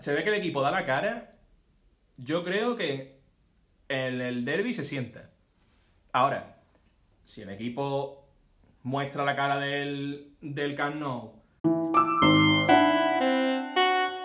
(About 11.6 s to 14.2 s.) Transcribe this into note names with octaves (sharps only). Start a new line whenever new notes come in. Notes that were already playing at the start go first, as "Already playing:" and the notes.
E3
D6 E6
G#1 C6
D4 E4 F#5
C4
F#4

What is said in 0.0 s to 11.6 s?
se ve que el equipo da la cara, yo creo que en el derby se sienta. Ahora, si el equipo muestra la cara del, del Camp Nou,